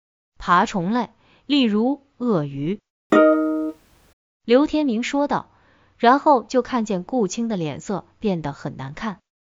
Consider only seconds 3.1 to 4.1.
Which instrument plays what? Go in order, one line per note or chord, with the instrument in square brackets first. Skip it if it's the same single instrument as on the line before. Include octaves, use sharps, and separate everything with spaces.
[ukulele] D#4 A#4 D#5